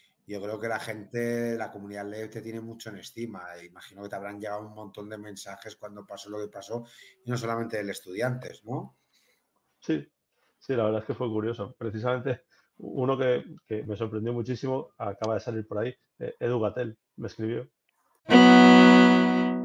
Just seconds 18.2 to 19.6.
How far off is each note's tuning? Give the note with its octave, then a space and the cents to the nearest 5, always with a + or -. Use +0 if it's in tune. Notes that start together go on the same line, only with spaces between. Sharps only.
F#3 +0 B3 +0 E4 -40